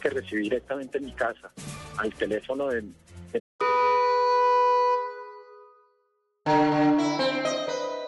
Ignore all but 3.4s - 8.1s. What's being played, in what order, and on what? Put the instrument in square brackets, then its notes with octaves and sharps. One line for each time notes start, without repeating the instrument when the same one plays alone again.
[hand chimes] G#4 D#6 [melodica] B4
[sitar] D3
D3
E4
C4
D#5
B4